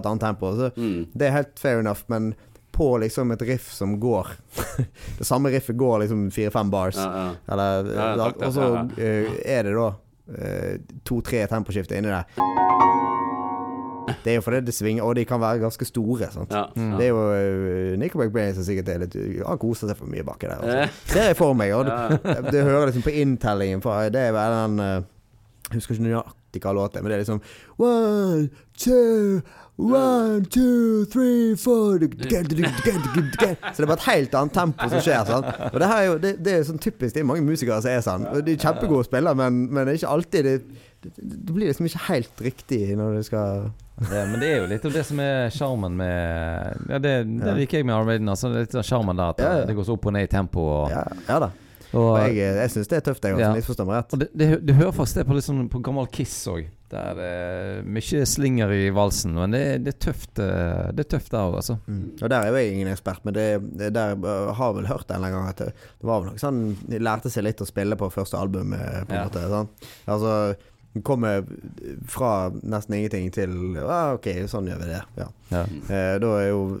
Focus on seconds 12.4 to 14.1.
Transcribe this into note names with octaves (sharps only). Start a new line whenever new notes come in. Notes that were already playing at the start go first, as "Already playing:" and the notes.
Already playing: G#5 A#5 C6
F#5 A#5
C6
A#5 C#6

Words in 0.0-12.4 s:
et annet tempo. Så Mm. det er helt fair enough, men på liksom et riff som går Det samme riffet går liksom fire-fem bars. Ja, ja. Eller, Ja, og så ja, eh, er det da eh, to-tre temposkifter inni der.